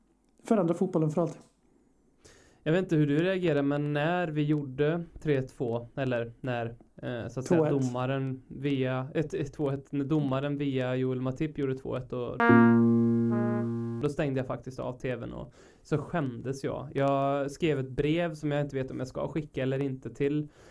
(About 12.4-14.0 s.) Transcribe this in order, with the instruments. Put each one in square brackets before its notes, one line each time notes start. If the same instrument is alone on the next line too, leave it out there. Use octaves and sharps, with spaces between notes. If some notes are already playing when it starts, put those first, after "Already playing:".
Already playing: [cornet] A#3
[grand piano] A#2
[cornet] G#3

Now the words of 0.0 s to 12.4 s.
förändrar fotbollen för alltid. Jag vet inte hur du reagerar men när vi gjorde 3-2 eller när eh, så att säga domaren via 1-2 när domaren via Joel Matip gjorde 2-1 och